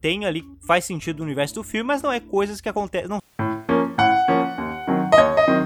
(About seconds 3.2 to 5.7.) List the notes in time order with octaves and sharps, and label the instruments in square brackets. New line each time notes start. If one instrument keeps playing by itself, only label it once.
[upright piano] A2
F3 A#3 C#4
A2 F#5
F3 A#3 C#4
D#2
D#3 F#3 C4
D#5
D#2 C#5
D#5
D#3 F#3 C4